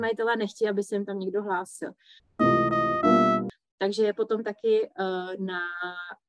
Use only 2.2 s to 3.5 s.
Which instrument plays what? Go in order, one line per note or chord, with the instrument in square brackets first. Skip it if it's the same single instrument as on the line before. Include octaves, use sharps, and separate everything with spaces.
[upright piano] C#2 C3 E3 A3 [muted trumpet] D#5
[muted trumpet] D#5
[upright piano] B2 G3 A#3 D4 F4 [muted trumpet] E5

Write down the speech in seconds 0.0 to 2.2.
majitelé nechtějí, aby se jim tam někdo hlásil.